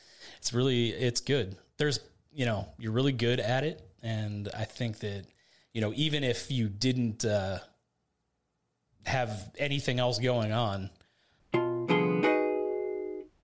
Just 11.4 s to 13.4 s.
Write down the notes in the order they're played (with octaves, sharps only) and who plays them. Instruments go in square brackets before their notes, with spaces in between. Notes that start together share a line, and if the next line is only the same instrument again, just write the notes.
[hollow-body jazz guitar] B2 F4
C2 D3 F3 B3 G#4 C6
D#4 F#4 G#4 B4 D#5